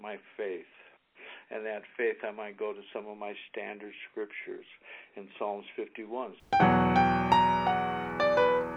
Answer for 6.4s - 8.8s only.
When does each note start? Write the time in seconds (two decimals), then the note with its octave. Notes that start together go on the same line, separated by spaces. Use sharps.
6.53 G5
6.60 E2 B2 F#3 F#5
6.96 G5
7.32 A#5
7.67 F#5
8.20 D5
8.37 B4